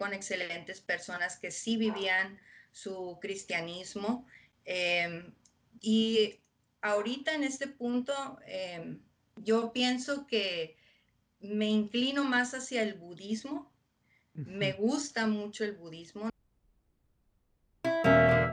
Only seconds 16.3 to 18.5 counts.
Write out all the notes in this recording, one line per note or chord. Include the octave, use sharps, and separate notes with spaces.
E4
E1 A#3 C#4 E5
D3 A#3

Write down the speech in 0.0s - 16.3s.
con excelentes personas que sí vivían su cristianismo. Em, y ahorita en este punto, em, yo pienso que me inclino más hacia el budismo. Me gusta mucho el budismo.